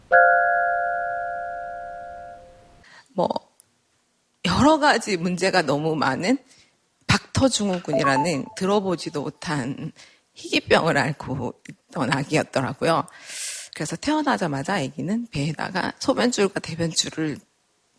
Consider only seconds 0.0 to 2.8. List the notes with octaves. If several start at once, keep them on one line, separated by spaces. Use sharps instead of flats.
C5 D5 F5 F6 F#6 G#6